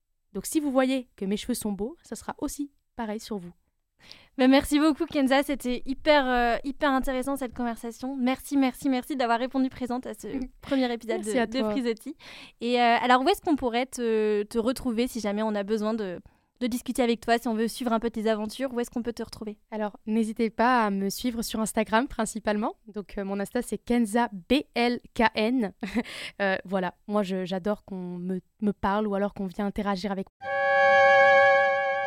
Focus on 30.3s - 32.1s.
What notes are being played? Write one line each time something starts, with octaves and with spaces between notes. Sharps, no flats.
C#5 G5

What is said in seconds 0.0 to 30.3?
Donc si vous voyez que mes cheveux sont beaux, ça sera aussi pareil sur vous. Bah, merci beaucoup Kenza, c'était hyper, euh, hyper intéressant cette conversation. Merci, merci, merci d'avoir répondu présente à ce premier épisode de, de toi. Frisotti. Et euh, alors où est-ce qu'on pourrait te, te retrouver si jamais on a besoin de, de discuter avec toi, si on veut suivre un peu tes aventures, où est-ce qu'on peut te retrouver? Alors, n'hésitez pas à me suivre sur Instagram principalement. Donc, euh, mon Insta, c'est Kenza BLKN. Euh, voilà, moi, je- j'adore qu'on me, me parle ou alors qu'on vient interagir avec